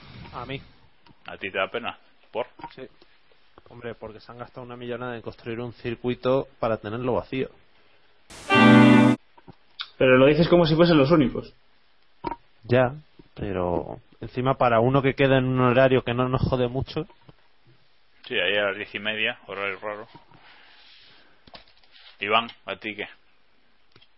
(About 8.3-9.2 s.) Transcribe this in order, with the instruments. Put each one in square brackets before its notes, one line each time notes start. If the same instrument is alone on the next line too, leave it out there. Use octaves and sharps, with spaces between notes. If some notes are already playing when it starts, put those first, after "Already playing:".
[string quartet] B2 A3 D4 G4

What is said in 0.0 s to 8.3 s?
A mí. ¿A ti te da pena? ¿Por? Sí. Hombre, porque se han gastado una millonada en construir un circuito para tenerlo vacío.